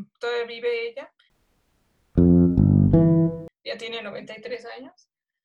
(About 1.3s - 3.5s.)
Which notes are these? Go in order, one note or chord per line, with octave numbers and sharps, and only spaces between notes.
F2
G1
E3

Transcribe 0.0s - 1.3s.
todavía vive ella,